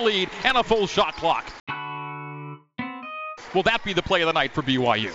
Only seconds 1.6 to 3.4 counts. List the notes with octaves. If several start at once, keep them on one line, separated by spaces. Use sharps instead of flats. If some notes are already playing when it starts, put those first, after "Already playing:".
D3 F#4 A5 B5 F#6
B3 C4
D#5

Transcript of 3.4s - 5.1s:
Will that be the play of the night for BYU?